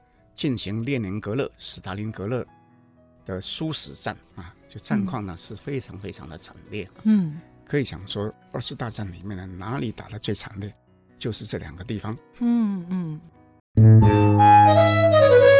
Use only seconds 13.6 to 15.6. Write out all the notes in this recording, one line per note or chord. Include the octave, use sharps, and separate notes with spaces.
A2
G#2 A5
G#5
D#5
E5
D#5
C#5
B4
C#5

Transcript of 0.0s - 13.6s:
进行列宁格勒、斯大林格勒的殊死战啊，就战况呢是非常非常的惨烈。嗯，可以讲说二次大战里面呢，哪里打得最惨烈，就是这两个地方。嗯嗯。